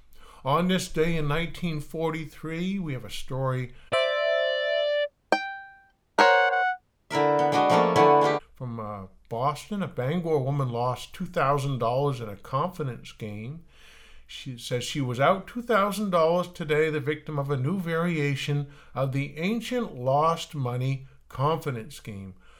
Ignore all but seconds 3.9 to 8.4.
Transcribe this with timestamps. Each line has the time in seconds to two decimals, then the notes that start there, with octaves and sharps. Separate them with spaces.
3.93 C5 D5 E5
5.32 G5
6.19 A#4 C5 C#5 F#5
6.51 F#5
7.10 D3 E4 A#4 E5
7.39 B3
7.52 G#3 B3 D4 F#4 D#5
7.70 F3 A3 A#3 C#4 F4 A4
7.96 D3 A3 B3 E4 C#5 G#5
8.21 G#3 B3 F4 G4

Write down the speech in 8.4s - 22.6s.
from uh, Boston. A Bangor woman lost $2,000 in a confidence game. She says she was out $2,000 today, the victim of a new variation of the ancient lost money confidence scheme.